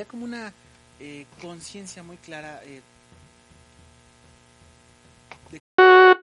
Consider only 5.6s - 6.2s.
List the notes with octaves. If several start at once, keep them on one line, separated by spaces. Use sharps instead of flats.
F#4